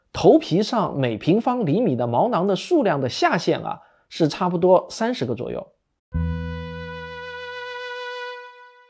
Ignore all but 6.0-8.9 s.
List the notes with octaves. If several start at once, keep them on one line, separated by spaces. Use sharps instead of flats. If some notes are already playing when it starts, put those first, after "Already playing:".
E2 B4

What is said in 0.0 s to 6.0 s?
头皮上每平方厘米的毛囊的数量的下限啊，是差不多三十个左右。